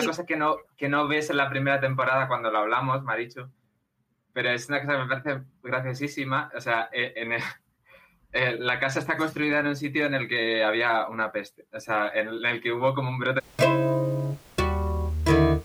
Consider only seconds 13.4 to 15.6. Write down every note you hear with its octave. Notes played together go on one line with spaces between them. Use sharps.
C#3 D#4 E4 C5
D#2 G3 F#4
D3 D#3 E4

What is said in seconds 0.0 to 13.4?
cosa que no, que no ves en la primera temporada cuando lo hablamos, Marichu, pero es una cosa que me parece graciosísima, o sea, en eh, la casa está construida en un sitio en el que había una peste, o sea, en el que hubo como un brote